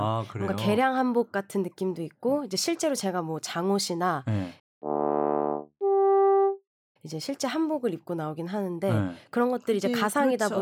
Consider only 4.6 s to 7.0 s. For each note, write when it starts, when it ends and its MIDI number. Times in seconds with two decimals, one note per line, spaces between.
4.84 5.58 38
5.83 6.51 67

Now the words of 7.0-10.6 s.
이제 실제 한복을 입고 나오긴 하는데 네. 그런 것들이 이제 이제 가상이다 그렇죠.